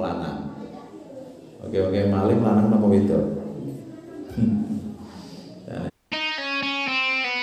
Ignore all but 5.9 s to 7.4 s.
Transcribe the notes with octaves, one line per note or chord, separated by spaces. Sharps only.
D#4
C#4
C#4
C4
B3